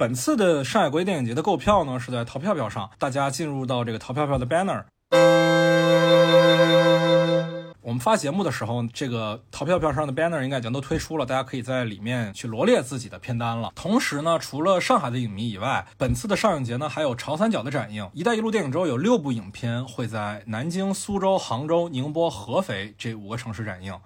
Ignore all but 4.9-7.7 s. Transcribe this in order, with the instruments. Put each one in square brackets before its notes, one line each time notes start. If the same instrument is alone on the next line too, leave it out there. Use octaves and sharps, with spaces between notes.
[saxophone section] E3 C5